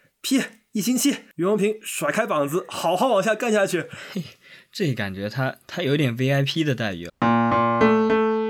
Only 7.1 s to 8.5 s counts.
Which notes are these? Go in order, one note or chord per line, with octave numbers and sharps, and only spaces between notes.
A#2
A#2
A3
A3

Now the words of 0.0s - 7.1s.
批一星期。”袁隆平甩开膀子，好好往下干下去。这感觉他他有点 VIP 的待遇了。